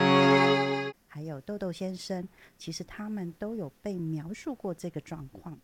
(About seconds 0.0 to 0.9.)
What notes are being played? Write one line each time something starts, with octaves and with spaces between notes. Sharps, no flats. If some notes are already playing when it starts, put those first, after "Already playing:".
Already playing: C#3 F#3 C#4 G#4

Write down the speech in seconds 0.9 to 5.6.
还有豆豆先生，其实他们都有被描述过这个状况。